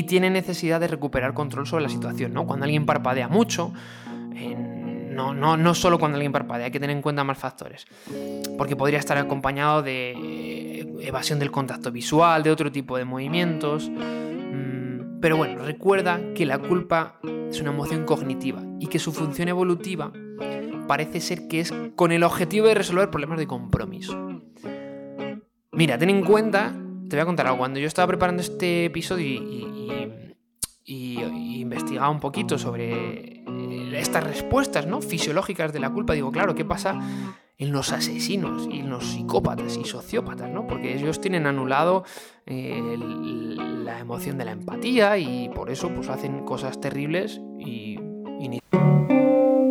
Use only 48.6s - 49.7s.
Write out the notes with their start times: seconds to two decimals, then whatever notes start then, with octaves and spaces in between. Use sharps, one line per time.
48.73 D2 F#3
49.10 C4 D4